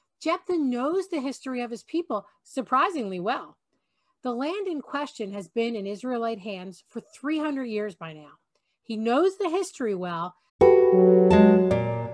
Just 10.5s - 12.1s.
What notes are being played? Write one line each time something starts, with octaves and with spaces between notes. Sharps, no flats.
F#4 G4 A4 B4
F#3
G#3 D#5 A5
A#2 D5